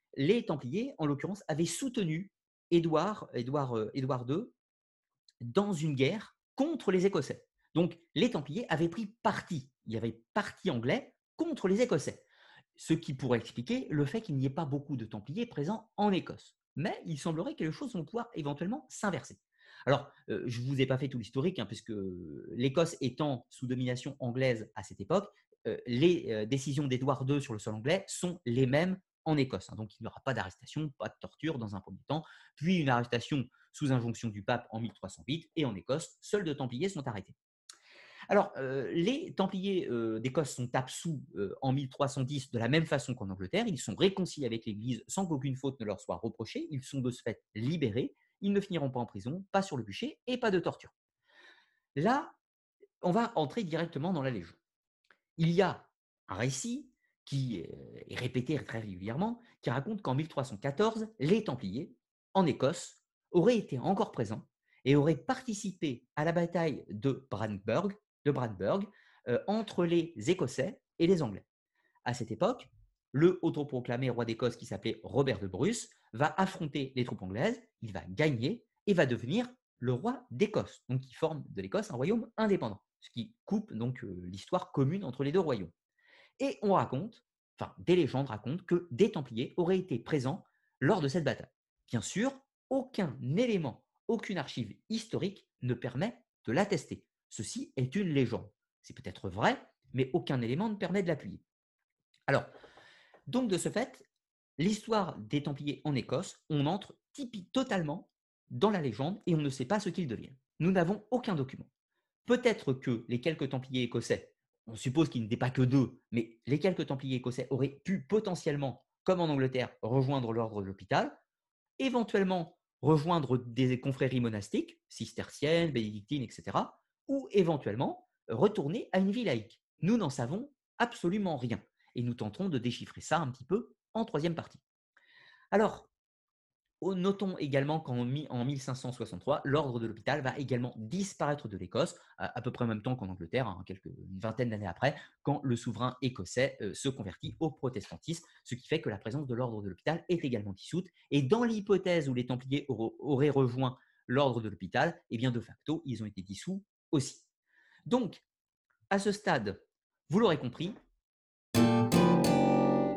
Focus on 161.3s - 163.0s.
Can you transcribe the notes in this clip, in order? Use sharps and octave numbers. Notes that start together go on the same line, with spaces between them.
A#2 G3 A4
F#1 F3 G3 B4
D4 G4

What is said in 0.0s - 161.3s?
les Templiers, en l'occurrence, avaient soutenu Édouard, Édouard II dans une guerre contre les Écossais. Donc, les Templiers avaient pris parti. Il y avait parti anglais contre les Écossais. Ce qui pourrait expliquer le fait qu'il n'y ait pas beaucoup de Templiers présents en Écosse mais il semblerait que les choses vont pouvoir éventuellement s'inverser. Alors, euh, je ne vous ai pas fait tout l'historique, hein, puisque l'Écosse étant sous domination anglaise à cette époque, euh, les euh, décisions d'Édouard II sur le sol anglais sont les mêmes en Écosse. Hein. donc, il n'y aura pas d'arrestation, pas de torture dans un premier temps, puis une arrestation sous injonction du pape en 1308, et en Écosse, seuls deux Templiers sont arrêtés. Alors, euh, les Templiers euh, d'Écosse sont absous euh, en 1310 de la même façon qu'en Angleterre. Ils sont réconciliés avec l'Église sans qu'aucune faute ne leur soit reprochée. Ils sont de ce fait libérés. Ils ne finiront pas en prison, pas sur le bûcher et pas de torture. Là, on va entrer directement dans la légende. Il y a un récit qui est répété très régulièrement, qui raconte qu'en 1314, les Templiers, en Écosse, auraient été encore présents et auraient participé à la bataille de Brandenburg, de euh, entre les Écossais et les Anglais. À cette époque, le autoproclamé roi d'Écosse qui s'appelait Robert de Bruce va affronter les troupes anglaises, il va gagner et va devenir le roi d'Écosse, donc qui forme de l'Écosse un royaume indépendant, ce qui coupe donc euh, l'histoire commune entre les deux royaumes. Et on raconte, enfin des légendes racontent que des Templiers auraient été présents lors de cette bataille. Bien sûr, aucun élément, aucune archive historique ne permet de l'attester. Ceci est une légende. C'est peut-être vrai, mais aucun élément ne permet de l'appuyer. Alors, donc de ce fait, l'histoire des Templiers en Écosse, on entre typique totalement dans la légende et on ne sait pas ce qu'ils deviennent. Nous n'avons aucun document. Peut-être que les quelques Templiers écossais, on suppose qu'il n'était pas que deux, mais les quelques Templiers écossais auraient pu potentiellement, comme en Angleterre, rejoindre l'ordre de l'hôpital, éventuellement rejoindre des confréries monastiques, cisterciennes, bénédictines, etc., ou éventuellement retourner à une vie laïque. Nous n'en savons absolument rien et nous tenterons de déchiffrer ça un petit peu en troisième partie. Alors, Notons également qu'en 1563, l'ordre de l'hôpital va également disparaître de l'Écosse, à, peu près en même temps qu'en Angleterre, hein, quelques, une vingtaine d'années après, quand le souverain écossais euh, se convertit au protestantisme, ce qui fait que la présence de l'ordre de l'hôpital est également dissoute. Et dans l'hypothèse où les Templiers auraient rejoint l'ordre de l'hôpital, eh bien de facto, ils ont été dissous aussi. Donc, à ce stade, vous l'aurez compris,